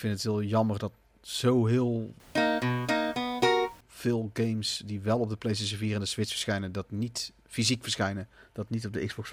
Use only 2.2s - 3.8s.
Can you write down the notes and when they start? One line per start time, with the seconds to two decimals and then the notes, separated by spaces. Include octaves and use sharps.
2.35 A#3 D#4
2.62 B2
2.89 A#3 D#4
3.16 B3
3.42 F#4 A#4